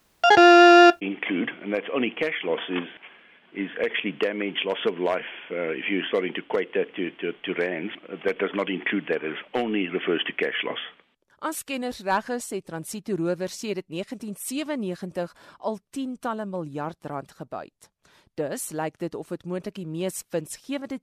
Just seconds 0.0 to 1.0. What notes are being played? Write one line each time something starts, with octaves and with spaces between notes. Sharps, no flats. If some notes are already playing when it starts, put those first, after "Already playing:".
F5
G#4
F4